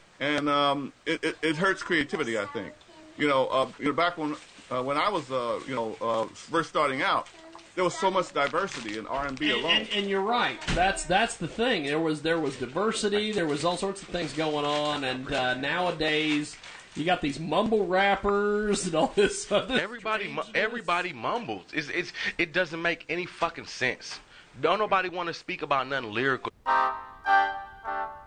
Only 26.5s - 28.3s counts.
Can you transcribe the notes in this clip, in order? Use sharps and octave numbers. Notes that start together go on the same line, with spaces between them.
A3 C4 D#4 G4 A#5
A3 D4 G4 G5
A3 D4 G4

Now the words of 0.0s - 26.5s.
and um, it, it it hurts creativity. I think, you know, uh, you know, back when uh, when I was uh, you know uh, first starting out, there was so much diversity in R and B alone. and, and you're right. That's that's the thing. There was there was diversity. There was all sorts of things going on. And uh, nowadays, you got these mumble rappers and all this other. Everybody, mu- everybody mumbles. It's, it's, it doesn't make any fucking sense. Don't nobody want to speak about nothing lyrical.